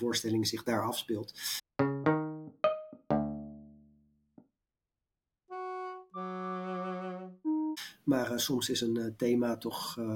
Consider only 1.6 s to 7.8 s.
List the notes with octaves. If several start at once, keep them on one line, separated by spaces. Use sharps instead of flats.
C#3
D#3
D#5
D2
F#4
F#3 D6
D#4